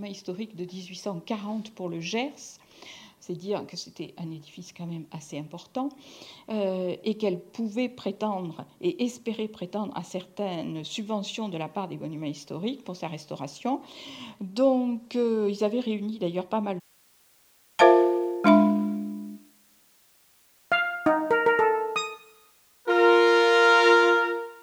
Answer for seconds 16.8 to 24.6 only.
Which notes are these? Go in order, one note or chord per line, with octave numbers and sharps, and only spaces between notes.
F4 A#4 C5 E5 F5 A5
G#3 D4 E5 B5
F5
D#4
A#4
A#4
A4
D#6
F4 A#4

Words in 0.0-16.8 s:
historiques de 1840 pour le Gers c'est dire que c'était un édifice quand même assez important, euh, et qu'elle pouvait prétendre et espérer prétendre à certaines subventions de la part des monuments historiques pour sa restauration. Donc euh, ils avaient réuni d'ailleurs pas mal